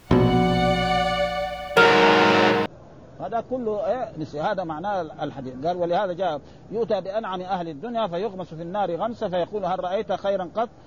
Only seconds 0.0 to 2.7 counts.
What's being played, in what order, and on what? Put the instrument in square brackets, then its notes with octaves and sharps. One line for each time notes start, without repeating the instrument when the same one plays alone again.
[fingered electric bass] A#1 B2 [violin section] D5 F#5
[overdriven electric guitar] G#2 F#3 [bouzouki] A#4